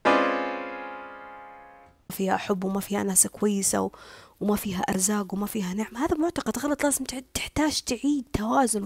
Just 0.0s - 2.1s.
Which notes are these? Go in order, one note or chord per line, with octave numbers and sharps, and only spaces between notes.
G#3 C4 C#4 F4 B4 D5